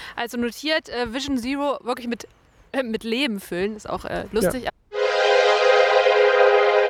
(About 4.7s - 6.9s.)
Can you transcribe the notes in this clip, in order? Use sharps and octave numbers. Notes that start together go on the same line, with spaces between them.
G#4 B4 C5 D#5 F5 G5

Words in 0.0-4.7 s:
also notiert äh, Vision Zero wirklich mit mit Leben füllen, ist auch äh, lustig, ja.